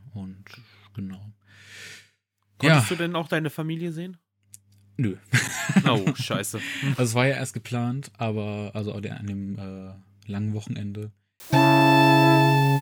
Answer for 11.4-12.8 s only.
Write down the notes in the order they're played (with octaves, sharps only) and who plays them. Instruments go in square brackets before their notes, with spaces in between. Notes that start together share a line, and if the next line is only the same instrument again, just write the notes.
[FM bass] C#3 [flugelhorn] E4 [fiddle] A5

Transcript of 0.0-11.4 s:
Und genau. Konntest ja. du denn auch deine Familie sehen? Nö. Oh, scheiße. also es war ja erst geplant, aber also an dem äh, langen Wochenende.